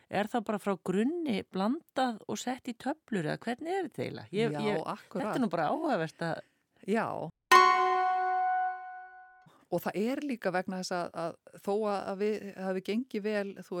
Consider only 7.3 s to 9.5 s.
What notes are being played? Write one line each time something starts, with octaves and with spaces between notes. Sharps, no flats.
F#4 F#5 C6 C#6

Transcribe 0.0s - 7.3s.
er það bara frá grunni blandað og sett í töflur eða hvernig er þetta eiginlega? Ég, Já, akkurat. Þetta er nú bara áhugavert að... Já,